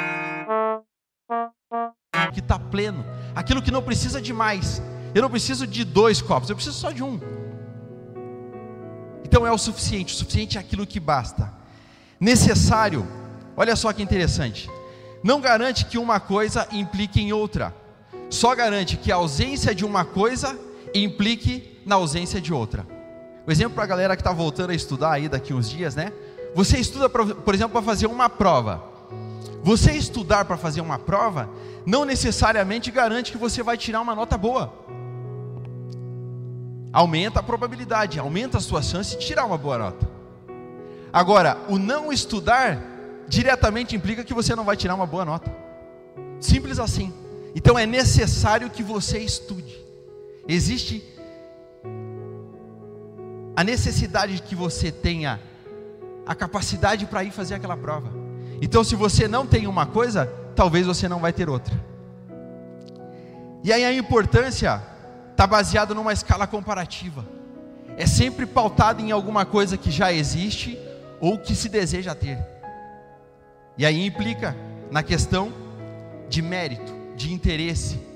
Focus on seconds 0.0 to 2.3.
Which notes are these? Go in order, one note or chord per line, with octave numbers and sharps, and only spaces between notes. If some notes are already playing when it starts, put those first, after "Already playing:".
Already playing: D#3 F3
A3
A#3
A#3
E3 F#3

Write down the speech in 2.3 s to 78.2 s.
que está pleno, aquilo que não precisa de mais. Eu não preciso de dois copos, eu preciso só de um. Então é o suficiente, o suficiente é aquilo que basta. Necessário, olha só que interessante, não garante que uma coisa implique em outra, só garante que a ausência de uma coisa implique na ausência de outra. O exemplo para a galera que está voltando a estudar aí daqui uns dias, né? Você estuda, por exemplo, para fazer uma prova. Você estudar para fazer uma prova não necessariamente garante que você vai tirar uma nota boa. Aumenta a probabilidade, aumenta a sua chance de tirar uma boa nota. Agora, o não estudar diretamente implica que você não vai tirar uma boa nota. Simples assim. Então é necessário que você estude. Existe a necessidade de que você tenha a capacidade para ir fazer aquela prova. Então, se você não tem uma coisa, talvez você não vai ter outra. E aí a importância está baseada numa escala comparativa. É sempre pautado em alguma coisa que já existe ou que se deseja ter. E aí implica na questão de mérito, de interesse,